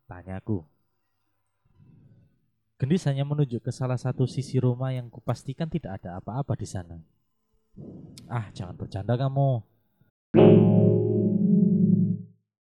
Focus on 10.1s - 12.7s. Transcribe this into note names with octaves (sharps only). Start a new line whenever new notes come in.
A2 D#3 F3 F#3 G#3